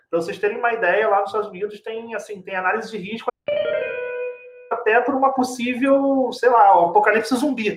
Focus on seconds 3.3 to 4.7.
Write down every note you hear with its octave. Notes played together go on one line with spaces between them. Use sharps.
D5
D#5
A#4
C5
B4